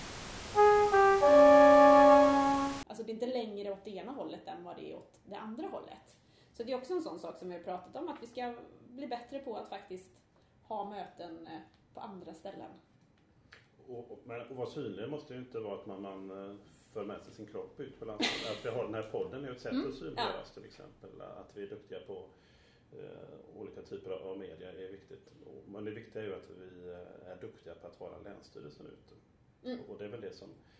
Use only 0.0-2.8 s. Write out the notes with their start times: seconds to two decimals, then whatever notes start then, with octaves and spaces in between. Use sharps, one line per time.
0.57 G#4
0.92 G4
1.23 C#4 D5 G#5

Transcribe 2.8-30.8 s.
alltså det är inte längre åt det ena hållet än vad det är åt det andra hållet. Så det är också en sån sak som vi har pratat om, att vi ska bli bättre på att faktiskt ha möten eh, på andra ställen. Och, och, men att vara synlig måste ju inte vara att man, man eh, för med sig sin kropp ut på landsbygden. Att vi har den här podden är ett sätt Mm, att synliggöras till exempel. Att vi är duktiga på eh, olika typer av media är viktigt. Men det viktiga är ju att vi eh, är duktiga på att vara Länsstyrelsen ute. Mm. Och det är väl det som